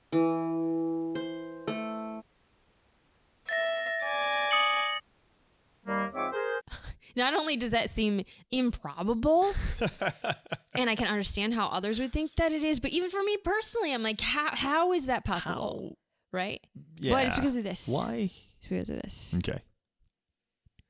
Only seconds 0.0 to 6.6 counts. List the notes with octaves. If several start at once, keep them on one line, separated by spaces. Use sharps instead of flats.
E3
C5
A3
E5 A6 A#6
D5 G#5
D#6 C#7 F#7
D#2 G3 A#3
G#2 F3 C4 C#5 E5 D6
G#4 A#4 C5